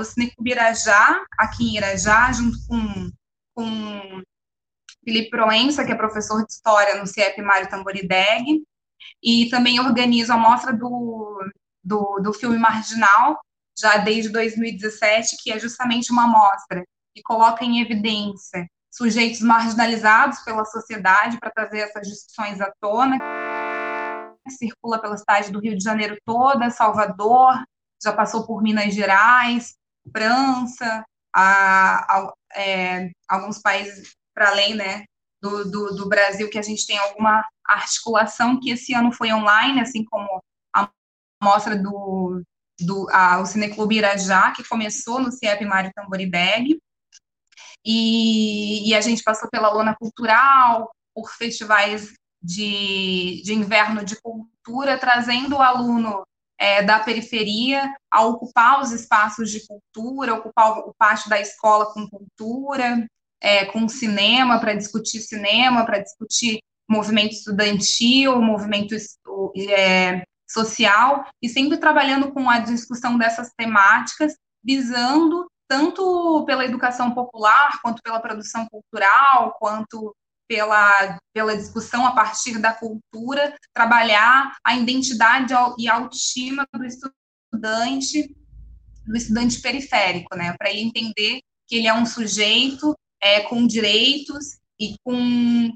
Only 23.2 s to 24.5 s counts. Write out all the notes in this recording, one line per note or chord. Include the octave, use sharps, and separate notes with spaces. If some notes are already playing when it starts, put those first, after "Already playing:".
Already playing: A3 D4 F4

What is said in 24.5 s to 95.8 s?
que circula pela cidade do Rio de Janeiro toda, Salvador, já passou por Minas Gerais, França, a, a, é, alguns países para além né, do, do, do, Brasil, que a gente tem alguma articulação, que esse ano foi online, assim como a mostra do, do a, o Cineclube Irajá, que começou no CIEP Mário Tamborideg, e, e, a gente passou pela lona cultural, por festivais de, de inverno de cultura, trazendo o aluno é, da periferia a ocupar os espaços de cultura, ocupar o pátio da escola com cultura, é, com cinema, para discutir cinema, para discutir movimento estudantil, movimento é, social, e sempre trabalhando com a discussão dessas temáticas, visando tanto pela educação popular, quanto pela produção cultural, quanto pela, pela discussão a partir da cultura, trabalhar a identidade e autoestima do estudante, do estudante periférico, né, para ele entender que ele é um sujeito é, com direitos e com,